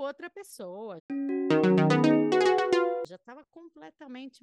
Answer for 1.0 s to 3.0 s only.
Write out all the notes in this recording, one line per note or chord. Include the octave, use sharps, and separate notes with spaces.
C#4
F#4
D#3 A#4
F#3
C#4
D#3
B3 G#4
D#4
G#4
F#4 B4
G#4
F#4
B4
F#4
F4 B4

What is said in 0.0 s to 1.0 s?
outra pessoa,